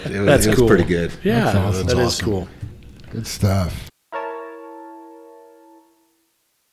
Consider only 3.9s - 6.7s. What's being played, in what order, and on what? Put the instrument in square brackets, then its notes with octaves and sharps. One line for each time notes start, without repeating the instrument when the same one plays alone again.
[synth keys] E4 A#4 C#5 A5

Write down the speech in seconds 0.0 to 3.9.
It was, That's it was cool. pretty good. Yeah, That's awesome. that is awesome. cool. Good stuff.